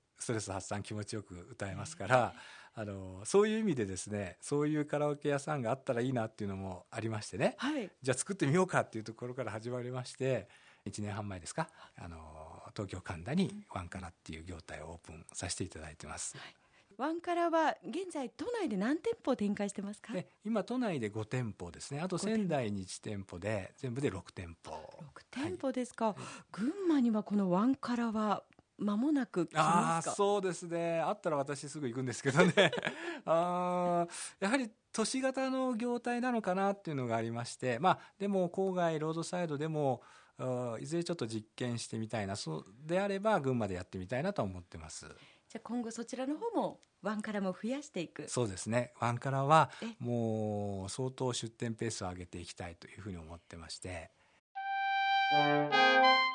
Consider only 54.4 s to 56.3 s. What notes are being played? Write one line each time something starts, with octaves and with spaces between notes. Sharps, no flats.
G5
D3
A#3 C4 G#4 G5
C6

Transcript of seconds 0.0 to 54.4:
ストレス発散気持ちよく歌えますから、あのそういう意味でですねそういうカラオケ屋さんがあったらいいなっていうのもありましてね、はい、じゃあ作ってみようかっていうところから始まりまして 1年半前ですか？あの東京神田にワンカラっていう業態をオープンさせていただいてます。はい。ワンカラは現在都内で何店舗展開してますか？今都内で5店舗ですね。あと仙台に1店舗で全部で6店舗。6店舗ですか、はい、群馬にはこのワンカラは間もなくあそうですね。あったら私すぐ行くんですけどね。あやはり都市型の業態なのかなっていうのがありましてまあでも郊外ロードサイドでもいずれちょっと実験してみたいなそうであれば群馬でやってみたいなと思ってます。じゃあ今後そちらの方もワンカラも増やしていく。そうですね。ワンカラはもう相当出店ペースを上げていきたいというふうに思ってまして